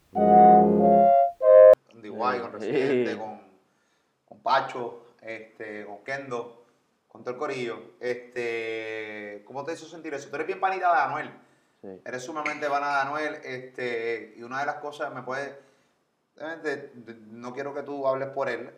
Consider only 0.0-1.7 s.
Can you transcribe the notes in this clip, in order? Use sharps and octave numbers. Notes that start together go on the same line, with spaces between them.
F#2 F3 G#3 D#5 F#5
C#5 F5
C5 D#5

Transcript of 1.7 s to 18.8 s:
con DY, con Sí. Residente, con, con Pacho, este, con Kendo, con todo el corillo. Este, ¿Cómo te hizo sentir eso? Tú eres bien panita de Anuel. Sí. Eres sumamente pana de Anuel. Este, y una de las cosas me puede. de- no quiero que tú hables por él.